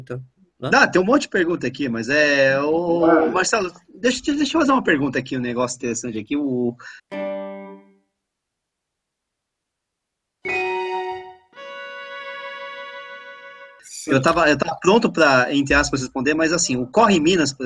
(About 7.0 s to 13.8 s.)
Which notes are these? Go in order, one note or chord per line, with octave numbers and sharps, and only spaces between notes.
G3 D4
F#4 F#5 A#5 B6 C#7 D#7
B4 C#5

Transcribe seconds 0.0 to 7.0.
Então. Não, tem um monte de pergunta aqui, mas é. O... Marcelo, deixa, deixa eu fazer uma pergunta aqui, um negócio interessante aqui. O,